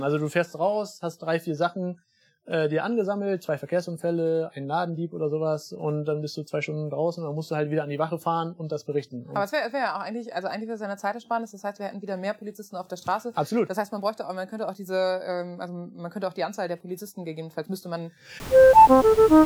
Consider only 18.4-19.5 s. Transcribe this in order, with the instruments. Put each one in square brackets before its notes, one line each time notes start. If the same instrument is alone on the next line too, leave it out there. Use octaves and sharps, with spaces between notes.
[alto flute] C5
A5
C4
A4
A4
D#4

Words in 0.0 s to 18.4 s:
Also du fährst raus, hast drei, vier Sachen äh, dir angesammelt, zwei Verkehrsunfälle, ein Ladendieb oder sowas und dann bist du zwei Stunden draußen und dann musst du halt wieder an die Wache fahren und das berichten. Und Aber es wäre wär ja auch eigentlich, also eigentlich wäre es ja eine Zeitersparnis, das heißt, wir hätten wieder mehr Polizisten auf der Straße. absolut. Das heißt, man bräuchte auch, man könnte auch diese, ähm, also man könnte auch die Anzahl der Polizisten gegebenenfalls müsste man,